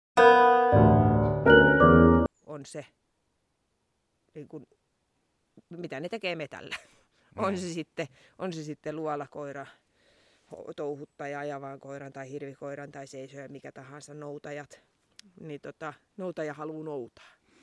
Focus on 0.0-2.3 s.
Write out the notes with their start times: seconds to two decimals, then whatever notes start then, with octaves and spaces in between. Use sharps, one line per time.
0.17 B3 A#4 C5 F5 G6
0.72 A1 D2 D5
1.45 D2 C#4 A#4 B4 F#6 F#7
1.80 E2 C5 D5 D6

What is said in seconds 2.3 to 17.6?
on se, niin kuin, mitä ne tekee metällä. On se, sitten, on se sitten luolakoira, touhuttaja, ajavaan koiran tai hirvikoiran tai seisoja, mikä tahansa noutajat. Niin tota, noutaja haluaa noutaa.